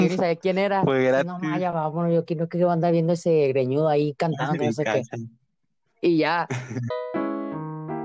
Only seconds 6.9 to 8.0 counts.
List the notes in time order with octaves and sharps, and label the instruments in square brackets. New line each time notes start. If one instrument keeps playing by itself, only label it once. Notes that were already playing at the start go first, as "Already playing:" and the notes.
Already playing: [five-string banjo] B4 D#5
[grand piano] G#3 C#4 E4
D#3
A#3 E4 G4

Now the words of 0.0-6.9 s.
yo ni sabía quién era. Fue gratis. No, ma, ya vámonos, yo quiero que andar viendo ese greñudo ahí cantando, no sé qué. Y ya,